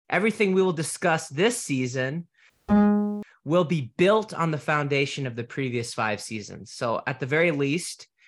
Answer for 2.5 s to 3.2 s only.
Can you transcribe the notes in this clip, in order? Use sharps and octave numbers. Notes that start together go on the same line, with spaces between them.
G#3